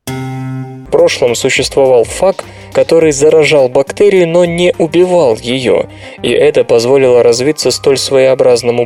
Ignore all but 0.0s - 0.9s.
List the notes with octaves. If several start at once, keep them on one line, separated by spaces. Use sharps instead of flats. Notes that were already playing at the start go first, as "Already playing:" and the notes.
C3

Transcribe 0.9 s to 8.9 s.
прошлом существовал фак, который заражал бактерию, но не убивал ее, и это позволило развиться столь своеобразному